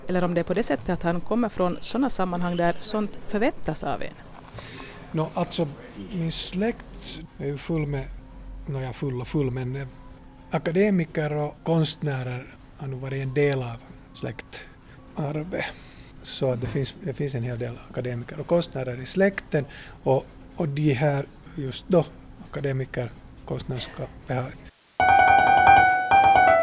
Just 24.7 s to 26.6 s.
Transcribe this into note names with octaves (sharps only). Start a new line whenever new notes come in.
F#5
G5
F#5
G5
F#5
G5
F#5
G5
F#5
G5
G5
F#5
E5